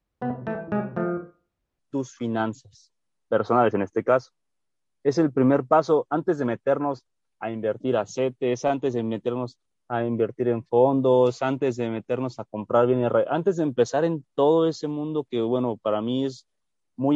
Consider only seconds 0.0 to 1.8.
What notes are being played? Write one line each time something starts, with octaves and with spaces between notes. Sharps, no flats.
C3 B3
E3 A3
C3 G#3
F3 A3